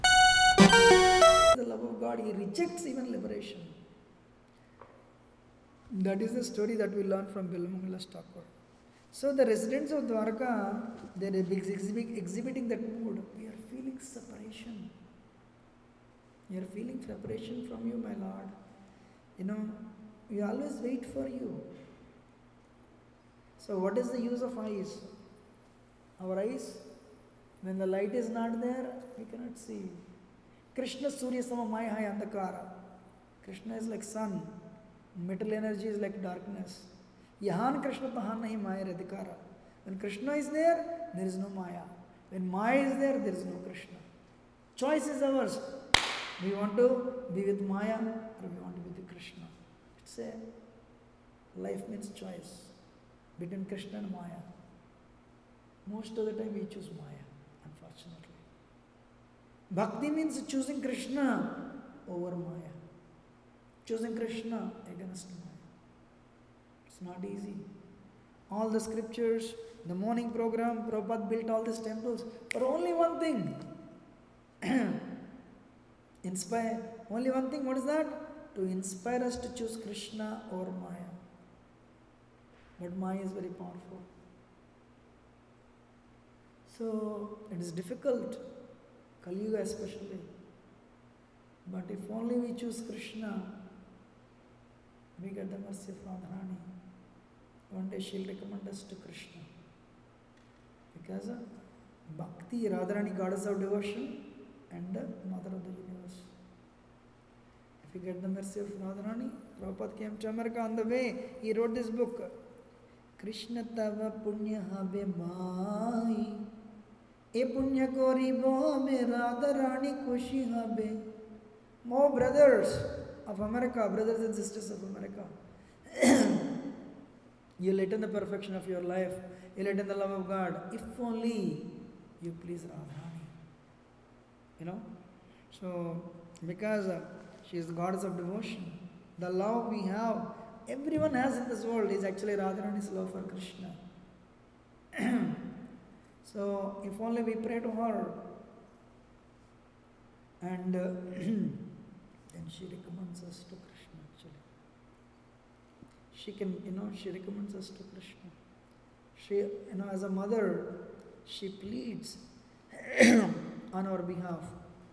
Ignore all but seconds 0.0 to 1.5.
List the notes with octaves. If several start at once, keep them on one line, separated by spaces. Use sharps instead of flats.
F#5 F#6
F3 G3 G4
A#4 G6
F#4
E5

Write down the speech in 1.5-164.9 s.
the love of God, he rejects even liberation. That is the story that we learn from Bilamangala's Thakur. So the residents of Dwarka, they are exhibiting that mood. We are feeling separation. You are feeling separation from you, my Lord. You know, we always wait for you. So what is the use of eyes? Our eyes, when the light is not there, we cannot see. Krishna Surya Sama Maya Hai Andhakara. Krishna is like sun. Metal energy is like darkness. Yahan Krishna Tahan Nahi Maya Radhikara. When Krishna is there, there is no Maya. When Maya is there, there is no Krishna. Choice is ours. We want to be with Maya or we want to be with Krishna. A life means choice between Krishna and Maya. Most of the time we choose Maya, unfortunately. Bhakti means choosing Krishna over Maya, choosing Krishna against Maya. It's not easy. All the scriptures, the morning program, Prabhupada built all these temples for only one thing. Inspire. Only one thing, what is that? To inspire us to choose Krishna or Maya. But Maya is very powerful. So it is difficult Kali Yuga especially. But if only we choose Krishna, we get the mercy of Radharani. One day she'll recommend us to Krishna. Because Bhakti, Radharani, goddess of devotion, and uh, mother of the universe. You get the mercy of Radharani, Prabhupada came to America on the way, he wrote this book. Krishna tava punya habe mai. ए पुण्य को ribo में राधा रानी खुशी habe. More brothers of America, brothers and sisters of America. You'll attain the perfection of your life. You'll attain the love of God. If only you please Radharani. You know? So, because uh, she is the goddess of devotion, the love we have, everyone has in this world is actually Radharani's love for Krishna. so, if only we pray to her, and uh, then she recommends us to Krishna actually. She can, you know, she recommends us to Krishna. She, you know, as a mother, she pleads on our behalf